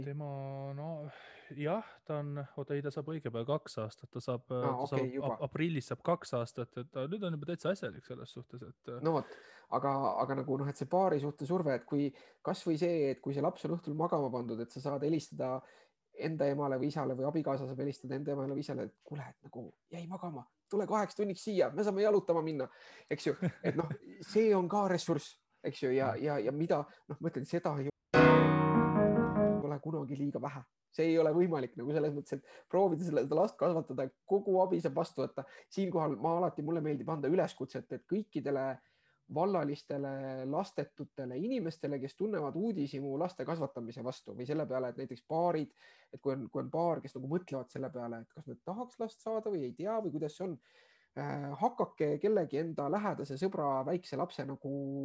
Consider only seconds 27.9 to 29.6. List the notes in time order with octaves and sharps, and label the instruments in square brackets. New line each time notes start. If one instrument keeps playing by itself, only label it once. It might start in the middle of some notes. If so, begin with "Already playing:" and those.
[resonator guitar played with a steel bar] F#2 D#3 F#3 [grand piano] B3
[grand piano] A#3
G#3
A#3
G#3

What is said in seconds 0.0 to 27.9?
tema, no jah, ta on, oota ei, ta saab õige pea kaks aastat, ta saab ah,, okay, saab aprillis saab kaks aastat, et ta nüüd on juba täitsa asjalik selles suhtes, et. no vot, aga, aga nagu noh, et see paari suhte surve, et kui kasvõi see, et kui see laps on õhtul magama pandud, et sa saad helistada enda emale või isale või abikaasa saab helistada enda emale või isale, et kuule, et nagu jäi magama, tule kaheks tunniks siia, me saame jalutama minna, eks ju, et noh, see on ka ressurss, eks ju, ja, ja, ja mida noh, ma ütlen, seda ei